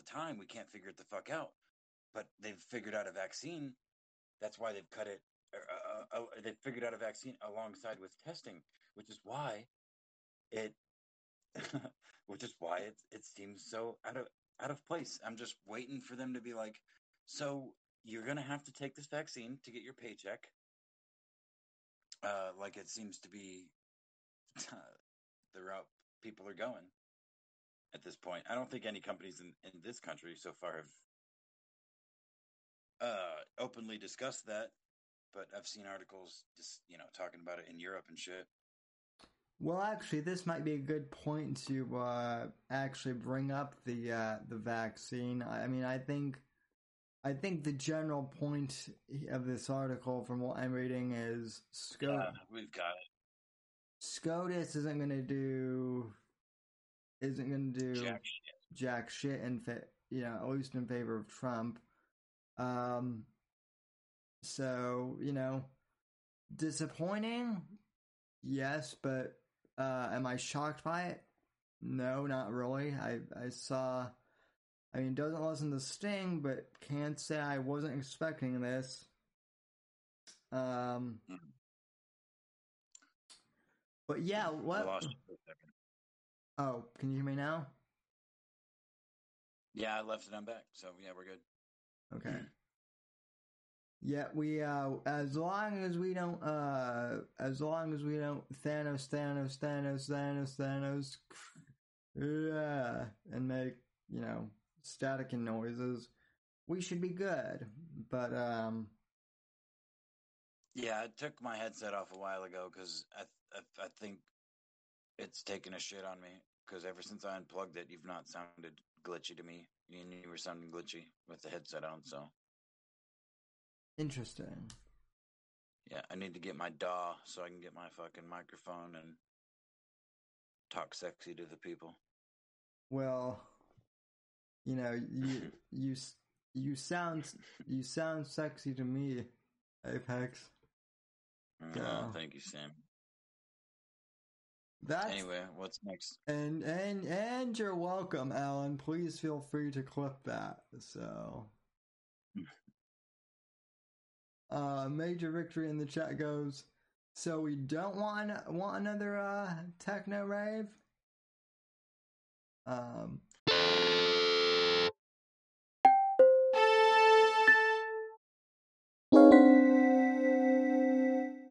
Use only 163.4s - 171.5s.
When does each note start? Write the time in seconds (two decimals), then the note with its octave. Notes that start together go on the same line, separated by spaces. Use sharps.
163.48 A4 C5
165.85 G5
166.19 C5
166.54 A4 A5
167.48 A6
169.12 C4 D#4 G#4 B4 C#5 F5
169.31 C4 D4 C5 F#5 B6